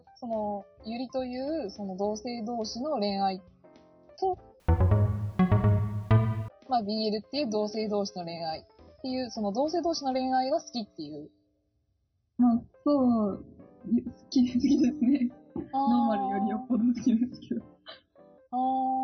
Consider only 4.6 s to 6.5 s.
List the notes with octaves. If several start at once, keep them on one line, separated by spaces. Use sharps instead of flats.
E2
F#2
G#2
F#3
G#2
G#2
A2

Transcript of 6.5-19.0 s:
まあ BL っていう同性同士の恋愛っ ていう、その同性同士の恋愛が好きっていう。まあ、そう、い好き、好きですね。あノーマルよりよっぽど好きですけど。あ